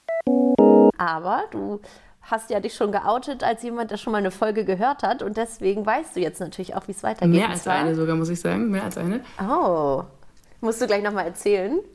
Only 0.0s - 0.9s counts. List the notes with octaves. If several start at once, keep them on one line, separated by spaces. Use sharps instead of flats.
E5
B3 C#4
G#3 B3 C#4 D#4 G#4 A#4